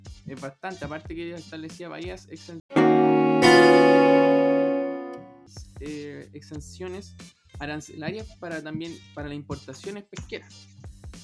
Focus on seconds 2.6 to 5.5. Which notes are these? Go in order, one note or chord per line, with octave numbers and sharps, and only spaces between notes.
D#3 A#3 C#4 F#4
B3 F4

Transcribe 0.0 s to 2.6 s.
es bastante. Aparte que establecía varias